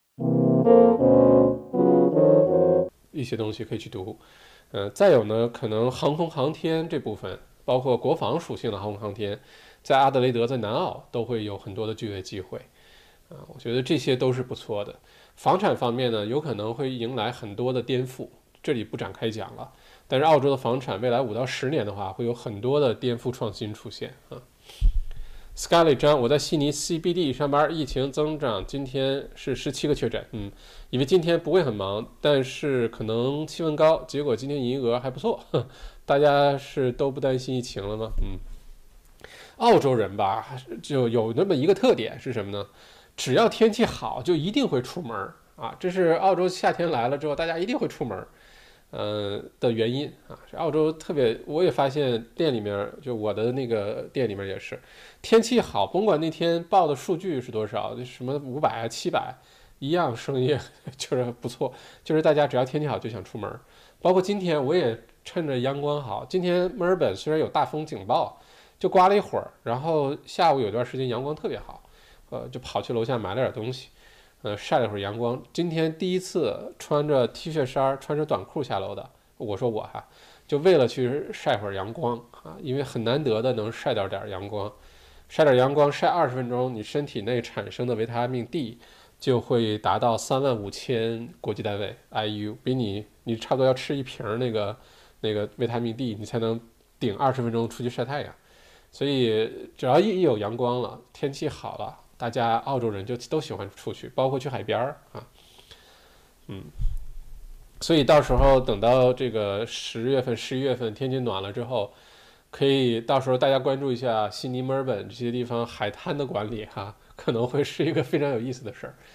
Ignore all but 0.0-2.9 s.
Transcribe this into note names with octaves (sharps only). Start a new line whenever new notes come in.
C3 E3 A#3
F2 A#3 A4 A#4 C5
D2 B2 C#4 C5
C#3 F#3 B3 F4
D#3 F3 D4 A4 C5 C#5
F2 E3 F#4 A#4 C5 C#5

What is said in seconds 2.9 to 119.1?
一些东西可以去读。嗯，再有呢，可能航空航天这部分，包括国防属性的航空航天，在阿德雷德、在南澳都会有很多的就业机会。啊，我觉得这些都是不错的。房产方面呢，有可能会迎来很多的颠覆，这里不展开讲了。但是澳洲的房产未来五到十年的话，会有很多的颠覆创新出现啊。Scarlett 张，我在悉尼 CBD 上班，疫情增长，今天是十七个确诊。嗯，以为今天不会很忙，但是可能气温高，结果今天营业额还不错。大家是都不担心疫情了吗？嗯，澳洲人吧，就有那么一个特点是什么呢？只要天气好，就一定会出门啊！这是澳洲夏天来了之后，大家一定会出门，呃的原因啊。澳洲特别，我也发现店里面，就我的那个店里面也是，天气好，甭管那天报的数据是多少，什么五百啊、七百，一样生意就是不错。就是大家只要天气好就想出门，包括今天我也趁着阳光好，今天墨尔本虽然有大风警报，就刮了一会儿，然后下午有段时间阳光特别好。呃，就跑去楼下买了点东西，呃，晒了会儿阳光。今天第一次穿着 T 恤衫、穿着短裤下楼的。我说我哈，就为了去晒会儿阳光啊，因为很难得的能晒到点阳光，晒点阳光晒二十分钟，你身体内产生的维他命 D 就会达到三万五千国际单位 IU，比你你差不多要吃一瓶那个 那个维他命 D，你才能 顶二十分钟出去晒太阳。所以只要一一有阳光了，天气好了。大家澳洲人就都喜欢出去，包括去海边儿啊，嗯，所以到时候等到这个十月份、十一月份天气暖了之后，可以到时候大家关注一下悉尼、墨尔本这些地方海滩的管理哈，可能会是一个非常有意思的事儿。